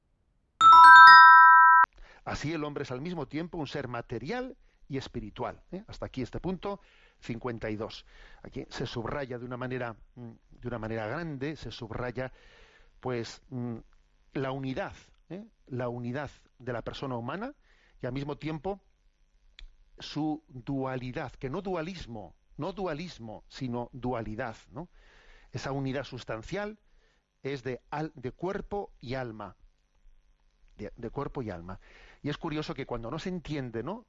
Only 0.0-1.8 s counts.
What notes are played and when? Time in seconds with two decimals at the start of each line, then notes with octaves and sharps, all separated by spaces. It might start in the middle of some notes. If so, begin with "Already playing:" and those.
0.61 E6
0.72 B5
0.84 G6
0.96 E6
1.07 A#6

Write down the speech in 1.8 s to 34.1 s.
Así el hombre es al mismo tiempo un ser material y espiritual. ¿eh? Hasta aquí este punto 52. Aquí se subraya de una manera mm, de una manera grande, se subraya pues mm, la unidad, ¿eh? la unidad de la persona humana y al mismo tiempo su dualidad, que no dualismo, no dualismo, sino dualidad, ¿no? Esa unidad sustancial es de, de cuerpo y alma. De, cuerpo y alma. Y es curioso que cuando no se entiende ¿no?